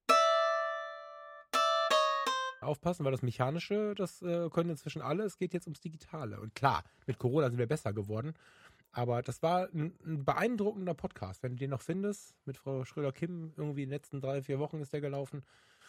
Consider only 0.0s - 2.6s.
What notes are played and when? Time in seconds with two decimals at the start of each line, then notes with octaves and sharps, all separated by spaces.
0.09 D5 E5
1.53 D5 E5
1.90 C#5 D#5
2.26 C5